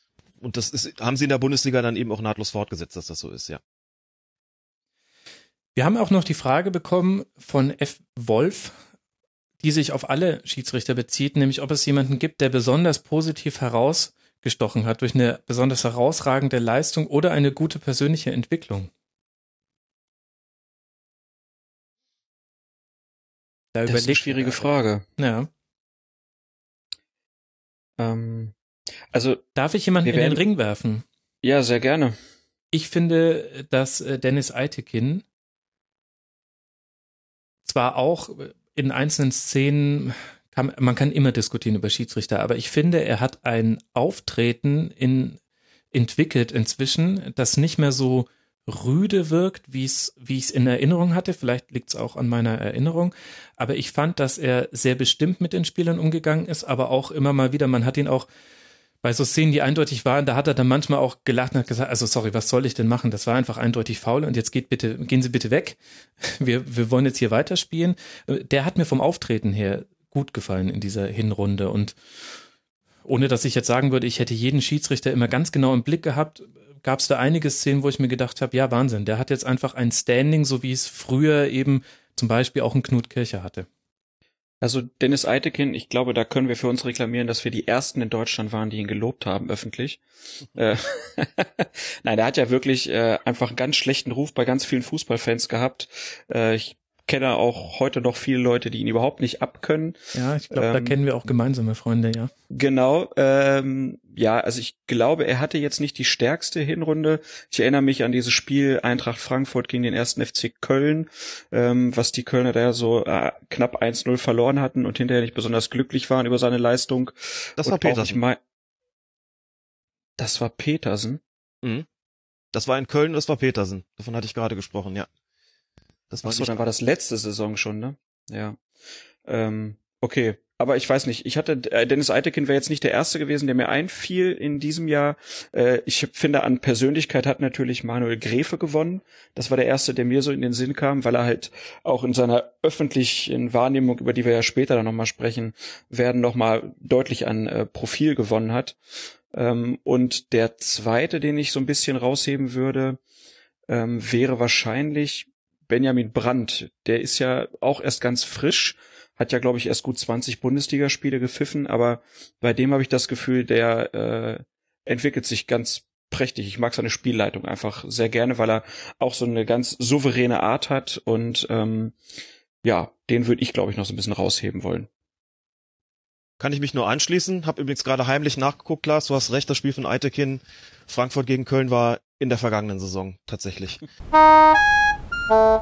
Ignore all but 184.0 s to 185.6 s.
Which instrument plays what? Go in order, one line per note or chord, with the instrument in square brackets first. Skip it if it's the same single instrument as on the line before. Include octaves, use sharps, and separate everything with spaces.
[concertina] D#4
G#5
F6
A3